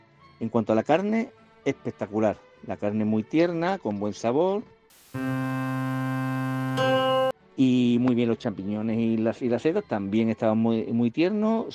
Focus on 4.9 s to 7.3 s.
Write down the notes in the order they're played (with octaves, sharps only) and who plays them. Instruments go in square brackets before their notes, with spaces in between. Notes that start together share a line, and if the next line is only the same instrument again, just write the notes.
[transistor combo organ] C3
[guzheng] C4